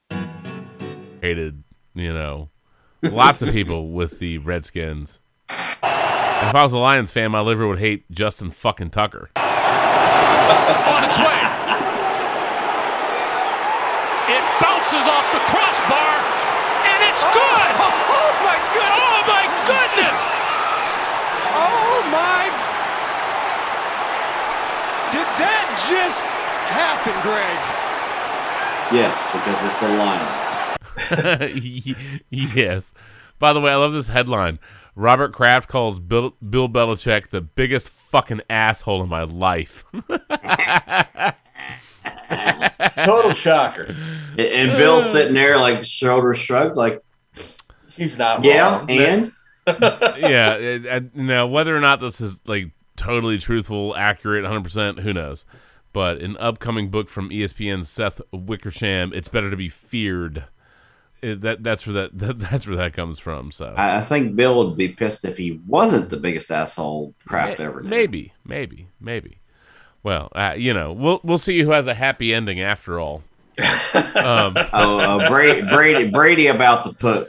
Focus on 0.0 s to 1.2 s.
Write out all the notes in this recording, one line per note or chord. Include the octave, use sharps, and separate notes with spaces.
F#2 E3 B3 F#4
C3 F#3 A3
G2 D3 A3 C4 F#4